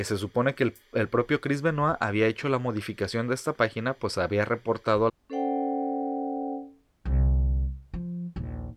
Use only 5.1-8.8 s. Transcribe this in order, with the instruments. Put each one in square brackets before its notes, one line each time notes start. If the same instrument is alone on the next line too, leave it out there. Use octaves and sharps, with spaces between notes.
[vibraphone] C#4 A4 C5 D5 F#5 G5
[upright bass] C2 D3
F3
A#1 D#2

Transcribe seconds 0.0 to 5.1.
se supone que el, propio Chris Benoit había hecho la modificación de esta página, pues había reportado a